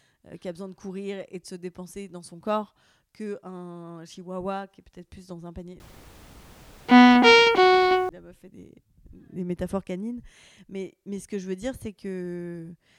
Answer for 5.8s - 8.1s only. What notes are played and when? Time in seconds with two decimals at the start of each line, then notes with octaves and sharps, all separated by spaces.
6.90 B3
7.24 A#4
7.57 F#4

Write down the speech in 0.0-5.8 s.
euh, qui a besoin de courir et de se dépenser dans son corps que un chihuahua qui est peut-être plus dans un panier.